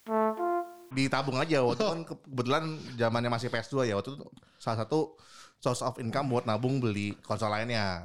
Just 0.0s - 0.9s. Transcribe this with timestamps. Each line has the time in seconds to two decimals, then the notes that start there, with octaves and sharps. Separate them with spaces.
0.09 A3
0.38 F4